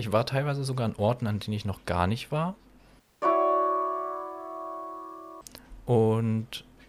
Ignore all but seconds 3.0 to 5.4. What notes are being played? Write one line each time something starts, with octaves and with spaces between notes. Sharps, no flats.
E4 F#4 C#5 D5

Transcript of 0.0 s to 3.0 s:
Ich war teilweise sogar an Orten, an denen ich noch gar nicht war.